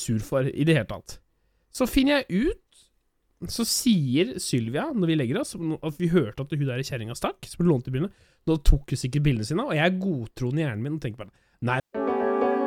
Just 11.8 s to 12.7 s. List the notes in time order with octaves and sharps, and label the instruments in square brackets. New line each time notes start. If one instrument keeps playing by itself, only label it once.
[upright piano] A3 [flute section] C#4 G4 C#5
[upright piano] B3
A3
B3